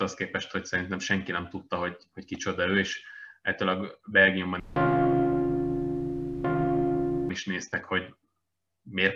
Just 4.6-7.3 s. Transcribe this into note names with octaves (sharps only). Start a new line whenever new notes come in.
C3 D#3 C#4 F4
C3 D#3 C#4 F4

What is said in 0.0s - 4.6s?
az képest, hogy szerintem senki nem tudta, hogy, hogy kicsoda ő, és a Belgiumban